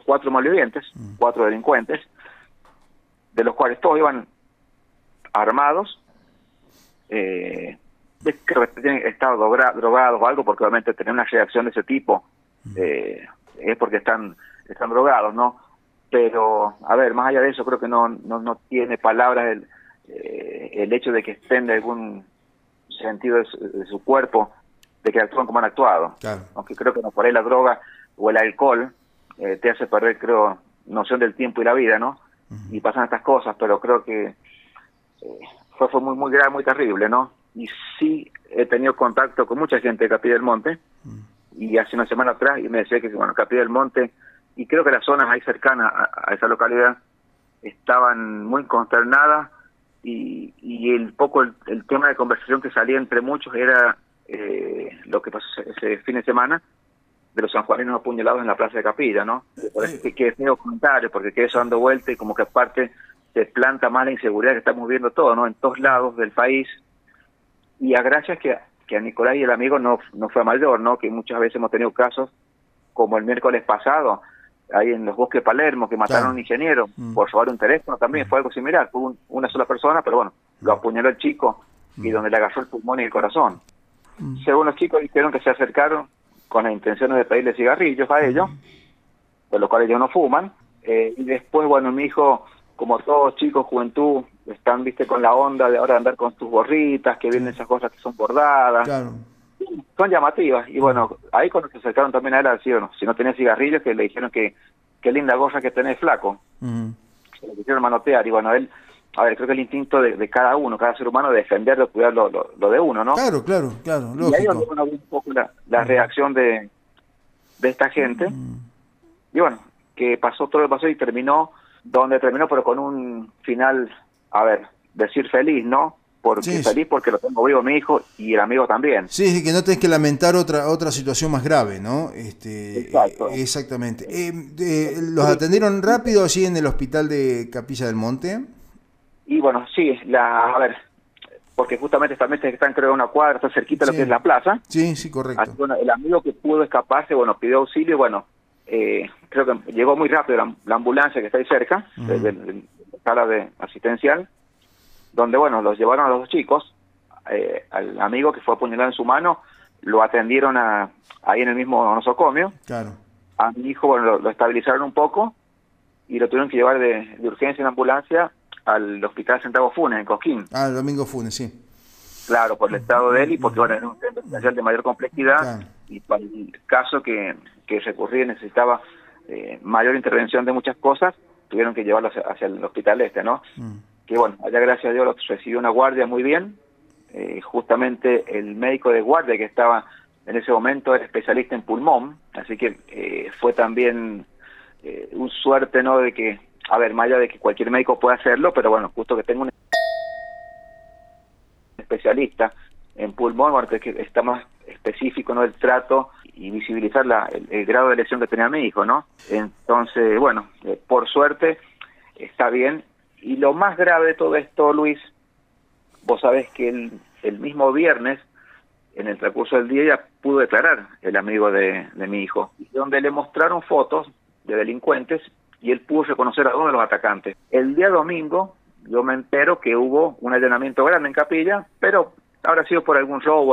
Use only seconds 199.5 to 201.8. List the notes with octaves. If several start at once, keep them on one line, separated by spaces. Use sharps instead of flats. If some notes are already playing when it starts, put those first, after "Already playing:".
E5 F5 A#6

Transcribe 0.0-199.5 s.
cuatro malvivientes, cuatro delincuentes, de los cuales todos iban armados, eh, creo que tienen estado drogados o algo, porque obviamente tener una reacción de ese tipo eh, es porque están, están drogados, ¿no? Pero, a ver, más allá de eso, creo que no, no, no tiene palabras el, eh, el hecho de que estén de algún sentido de su, cuerpo, de que actúan como han actuado. Aunque creo que no por ahí la droga o el alcohol eh, te hace perder, creo, noción del tiempo y la vida, ¿no? Y pasan estas cosas, pero creo que eh, fue, fue muy, muy grave, muy terrible, ¿no? Y sí he tenido contacto con mucha gente de Capilla del Monte, y hace una semana atrás, y me decía que, bueno, Capilla del Monte, y creo que las zonas ahí cercanas a, esa localidad estaban muy consternadas, y, y el poco el, tema de conversación que salía entre muchos era eh, lo que pasó ese fin de semana, de los sanjuaninos apuñalados en la plaza de Capilla, ¿no? Por eso que, que es medio comentario, porque queda eso dando vuelta y como que aparte se planta más la inseguridad que estamos viendo todo, ¿no? En todos lados del país. Y a gracias que, que a Nicolás y el amigo no, no fue mayor, ¿no? Que muchas veces hemos tenido casos como el miércoles pasado, ahí en los bosques de Palermo, que mataron a un ingeniero mm. por robar un teléfono también, fue algo similar, fue una sola persona, pero bueno, lo apuñaló el chico y mm. donde le agarró el pulmón y el corazón. Mm. Según los chicos dijeron que se acercaron con las intenciones de pedirle cigarrillos a ellos, de los cuales ellos no fuman, eh, y después, bueno, mi hijo, como todos chicos, juventud, están, viste, con la onda de ahora andar con tus gorritas, que vienen esas cosas que son bordadas. Son llamativas. Y bueno, ahí cuando se acercaron también a él, bueno, si no tenía cigarrillos, que le dijeron que qué linda gorra que tenés, flaco. Se lo quisieron manotear. Y bueno, él a ver, creo que el instinto de, cada uno, cada ser humano, de defender, cuidar lo, lo, de uno, ¿no? Claro, claro, claro. Lógico. Y ahí donde uno un poco la, la reacción de, de esta gente. Y bueno, que pasó todo lo que pasó y terminó donde terminó, pero con un final, a ver, decir feliz, ¿no? Porque feliz porque lo tengo vivo mi hijo y el amigo también. Sí, sí, que no tenés que lamentar otra otra situación más grave, ¿no? Este, Exacto. exactamente. Eh, ¿Los atendieron rápido allí en el hospital de Capilla del Monte? Y bueno, sí, la, a ver, porque justamente esta mesa están creo en una cuadra, está cerquita de lo que es la plaza. Sí, sí, correcto. bueno, el amigo que pudo escaparse, bueno, pidió auxilio, bueno, eh, creo que llegó muy rápido la, ambulancia que está ahí cerca, sala de asistencial, donde, bueno, los llevaron a los dos chicos, eh, al amigo que fue apuñalado en su mano, lo atendieron a, ahí en el mismo nosocomio. Claro. A mi hijo, bueno, lo, estabilizaron un poco y lo tuvieron que llevar de, de urgencia en ambulancia al Hospital Centavo Funes, en Cosquín. Ah, el Domingo Funes, sí. Claro, por el estado de él y porque bueno, era un centro de mayor complejidad y para el caso que, que recurría necesitaba eh, mayor intervención de muchas cosas, tuvieron que llevarlo hacia, el hospital este, ¿no? Mm. Que bueno, allá gracias a Dios recibió una guardia muy bien, eh, justamente el médico de guardia que estaba en ese momento era especialista en pulmón, así que eh, fue también un suerte, ¿no? De que a ver, más allá de que cualquier médico pueda hacerlo, pero bueno, justo que tenga un